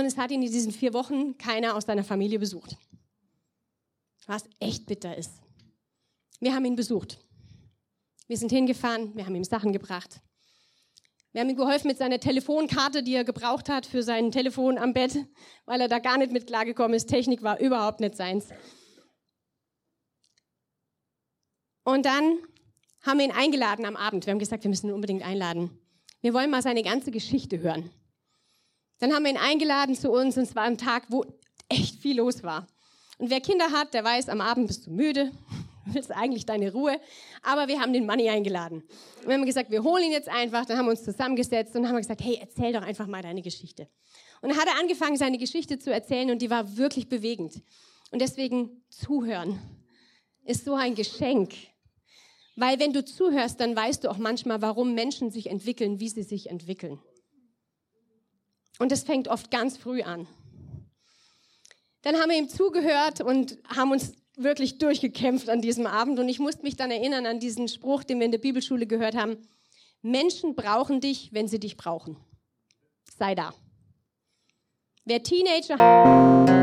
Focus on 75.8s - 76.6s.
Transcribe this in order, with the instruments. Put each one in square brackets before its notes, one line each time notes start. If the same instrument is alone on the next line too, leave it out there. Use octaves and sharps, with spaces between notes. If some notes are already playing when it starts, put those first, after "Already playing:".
Already playing: [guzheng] F3 A#3 F4 A#4
[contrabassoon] C3
[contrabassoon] C3 [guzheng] F#3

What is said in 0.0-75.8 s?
es hat ihn in diesen vier Wochen keiner aus seiner Familie besucht. Was echt bitter ist. Wir haben ihn besucht. Wir sind hingefahren, wir haben ihm Sachen gebracht. Wir haben ihm geholfen mit seiner Telefonkarte, die er gebraucht hat für sein Telefon am Bett, weil er da gar nicht mit klargekommen ist. Technik war überhaupt nicht seins. Und dann haben wir ihn eingeladen am Abend. Wir haben gesagt, wir müssen ihn unbedingt einladen. Wir wollen mal seine ganze Geschichte hören. Dann haben wir ihn eingeladen zu uns und es war ein Tag, wo echt viel los war. Und wer Kinder hat, der weiß, am Abend bist du müde, willst eigentlich deine Ruhe. Aber wir haben den Manni eingeladen. Und wir haben gesagt, wir holen ihn jetzt einfach. Dann haben wir uns zusammengesetzt und haben gesagt, hey, erzähl doch einfach mal deine Geschichte. Und dann hat er angefangen, seine Geschichte zu erzählen und die war wirklich bewegend. Und deswegen zuhören ist so ein Geschenk. Weil wenn du zuhörst, dann weißt du auch manchmal, warum Menschen sich entwickeln, wie sie sich entwickeln. Und das fängt oft ganz früh an. Dann haben wir ihm zugehört und haben uns wirklich durchgekämpft an diesem Abend. Und ich musste mich dann erinnern an diesen Spruch, den wir in der Bibelschule gehört haben. Menschen brauchen dich, wenn sie dich brauchen. Sei da. Wer Teenager